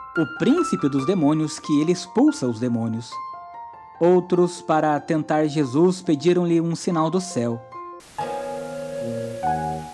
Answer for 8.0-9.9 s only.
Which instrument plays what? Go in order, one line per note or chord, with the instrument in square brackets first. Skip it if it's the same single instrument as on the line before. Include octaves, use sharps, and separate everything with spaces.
[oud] D#3 F3 B3 [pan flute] C#5 [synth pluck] G#5
[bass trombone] A#2
[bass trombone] D#2 [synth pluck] F#5 G#5